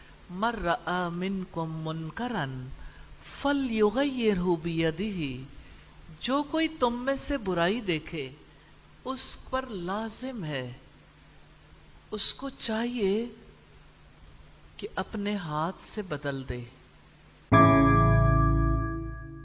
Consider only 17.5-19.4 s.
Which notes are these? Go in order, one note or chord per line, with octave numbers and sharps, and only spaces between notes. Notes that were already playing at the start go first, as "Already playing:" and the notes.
A1 C#3 E4 D6 G#6